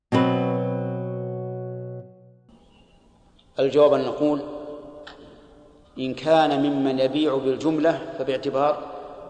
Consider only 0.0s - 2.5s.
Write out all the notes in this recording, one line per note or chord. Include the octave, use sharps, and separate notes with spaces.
B2 F#3 C4 B4